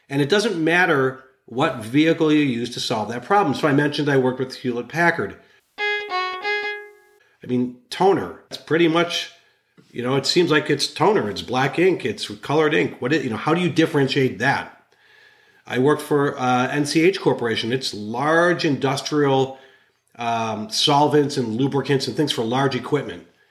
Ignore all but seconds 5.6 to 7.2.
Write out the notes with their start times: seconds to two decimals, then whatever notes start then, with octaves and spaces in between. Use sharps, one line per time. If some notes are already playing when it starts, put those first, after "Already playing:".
5.78 G#4
6.10 F#4
6.43 G#4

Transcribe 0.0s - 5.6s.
And it doesn't matter what vehicle you use to solve that problem. So I mentioned I worked with Hewlett Packard.